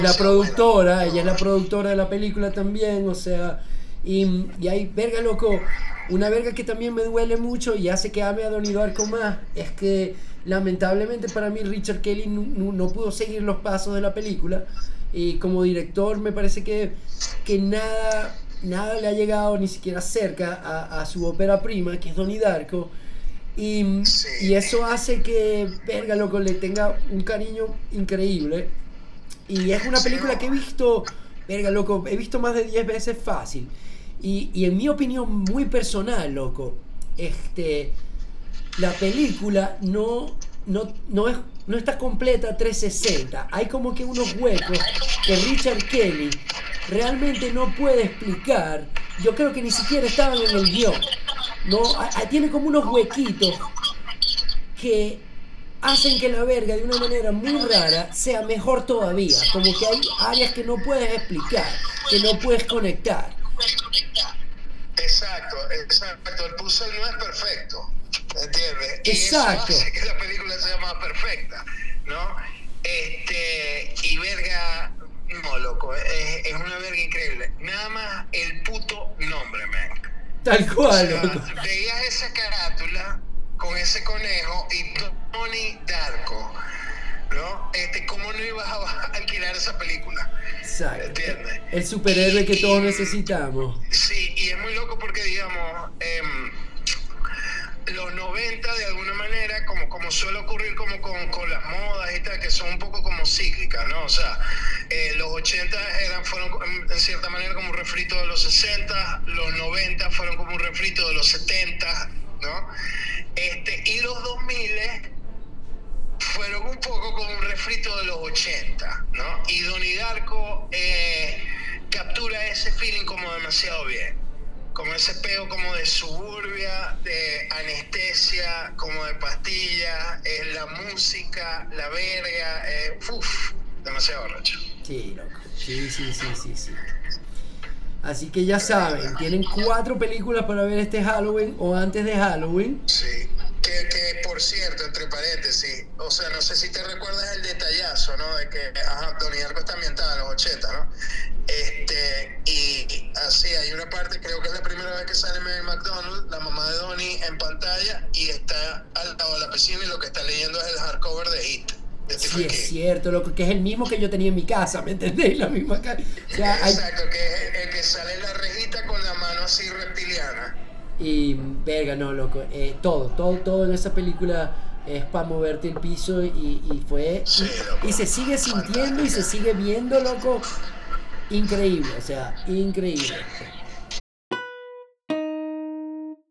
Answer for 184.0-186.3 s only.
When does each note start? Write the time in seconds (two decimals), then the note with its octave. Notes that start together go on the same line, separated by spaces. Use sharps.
184.32 B4
185.10 D#4